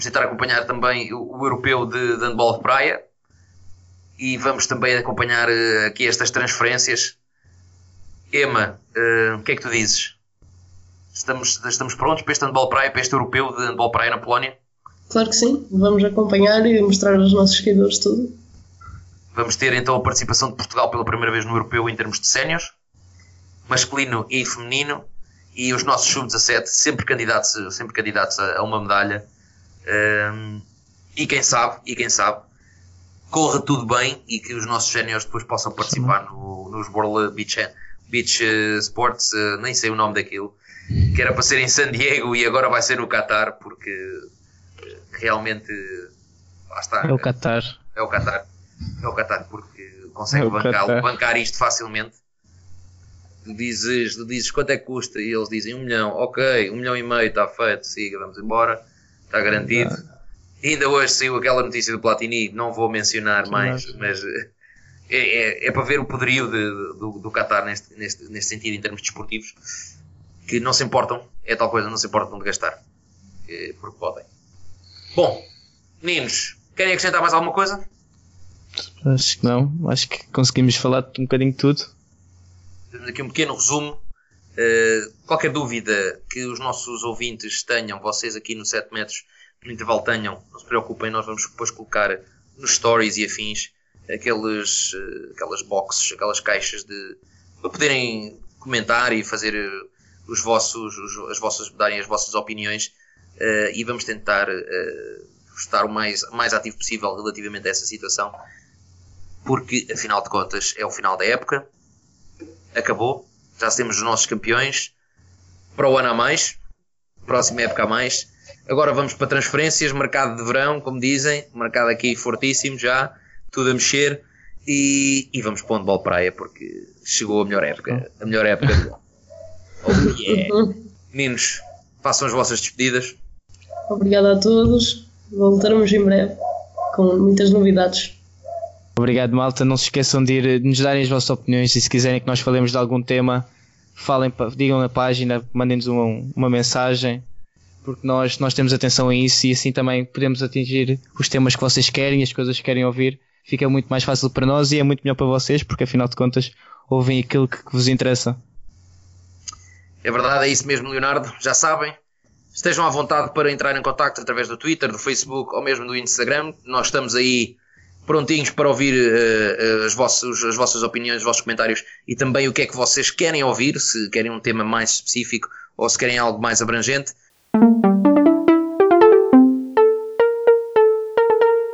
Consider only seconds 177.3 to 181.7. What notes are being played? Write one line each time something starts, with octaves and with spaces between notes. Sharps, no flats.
A3
A#3
G3
D4
D4
E4
E4
G4
F4
A4
G4
C4
A4
A#4
A#4
A4
A#4
A4
A#4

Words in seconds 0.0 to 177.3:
tentar acompanhar também o, o europeu de, de handball de praia e vamos também acompanhar uh, aqui estas transferências. Emma, uh, o que é que tu dizes? Estamos, estamos prontos para este handball praia, para este europeu de handball praia na Polónia? Claro que sim, vamos acompanhar e mostrar aos nossos seguidores tudo. Vamos ter então a participação de Portugal pela primeira vez no europeu em termos de séniores, masculino e feminino e os nossos sub-17 sempre candidatos, sempre candidatos a, a uma medalha. Um, e quem sabe, e quem sabe, corra tudo bem e que os nossos séniores depois possam participar no, nos World Beach, Beach eh, Sports, uh, nem sei o nome daquilo, que era para ser em San Diego e agora vai ser no Qatar, porque uh, realmente lá está. É o Qatar. É o Qatar. É o Qatar, porque consegue é bancar, bancar isto facilmente tu dizes, tu dizes quanto é que custa e eles dizem um milhão, ok, um milhão e meio está feito, siga, vamos embora, está garantido. E ainda hoje saiu aquela notícia do Platini, não vou mencionar mais, mas eh, é, é, é, para ver o poderio de, do, do Qatar neste, neste, neste sentido, em termos desportivos, que não se importam, é tal coisa, não se importam de gastar, eh, porque podem. Bom, meninos, querem acrescentar mais alguma coisa? Acho que não, acho que conseguimos falar um bocadinho de tudo temos aqui um pequeno resumo. Uh, qualquer dúvida que os nossos ouvintes tenham, vocês aqui no 7 metros, no intervalo tenham, não se preocupem, nós vamos depois colocar nos stories e afins aqueles, uh, aquelas boxes, aquelas caixas de para poderem comentar e fazer eh, os vossos, os, as vossas, darem as vossas opiniões uh, e vamos tentar estar o mais, mais ativo possível relativamente a essa situação, porque afinal de contas é o final da época acabou. Já temos os nossos campeões. Para o ano a mais. Próxima época a mais. Agora vamos para transferências, mercado de verão, como dizem. Mercado aqui fortíssimo já. Tudo a mexer. E, e vamos para o handball praia, porque chegou a melhor época. A melhor época. oh yeah. Meninos, façam as vossas despedidas. Obrigado a todos. Voltaremos em breve com muitas novidades. Obrigado, malta. Não se esqueçam de, ir, de nos darem as vossas opiniões e se quiserem que nós falemos de algum tema, falem, digam na página, mandem-nos uma, uma mensagem, porque nós, nós temos atenção a isso e assim também podemos atingir os temas que vocês querem, as coisas que querem ouvir. Fica muito mais fácil para nós e é muito melhor para vocês, porque afinal de contas ouvem aquilo que, que vos interessa. É verdade, é isso mesmo, Leonardo. Já sabem, estejam à vontade para entrar em contato através do Twitter, do Facebook ou mesmo do Instagram. Nós estamos aí prontinhos para ouvir uh, as, vossas, as vossas opiniões, os vossos comentários e também o que é que vocês querem ouvir, se querem um tema mais específico ou se querem algo mais abrangente.